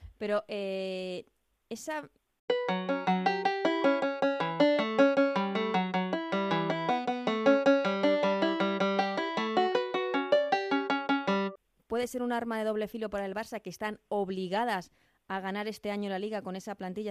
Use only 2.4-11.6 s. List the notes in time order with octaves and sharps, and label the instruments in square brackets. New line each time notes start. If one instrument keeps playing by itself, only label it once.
[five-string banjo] B4
F#3
C#4
F#3
G4
G4
E4
C#4
C#4
C#4
E3
D4
A3
C#4
C#4
G3
A3
F#3
F#3
E4
G3
E3
E4
B3
B3
A3
C#4
C#4
G3
D4
G3
E4
G3
G3
G4
E4
A3
F#4
B4
F#4
C#4
D5
G4
C#4
C#4
C#4
G3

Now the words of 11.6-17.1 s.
puede ser un arma de doble filo para el Barça, que están obligadas a ganar este año la liga con esa plantilla.